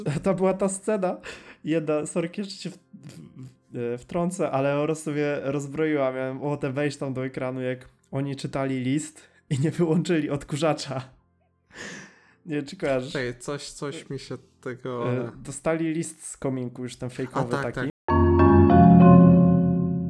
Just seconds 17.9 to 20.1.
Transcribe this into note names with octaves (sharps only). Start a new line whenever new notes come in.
F2 D#3 A#3 C#4
F#2 D#3 G#3 C#4 F4
C3 F3 G#3 C#4 F#4
C#3 F3 C4 F#4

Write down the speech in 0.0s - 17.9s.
To była ta scena, jedna, sorry, jeszcze cię w, w, w, e, wtrącę, ale prostu mnie rozbroiła, miałem ochotę wejść tam do ekranu, jak oni czytali list i nie wyłączyli odkurzacza. Nie wiem, czy kojarzysz? czekaj, coś, coś mi się tego... E, dostali list z kominku, już ten A fejkowy tak, taki.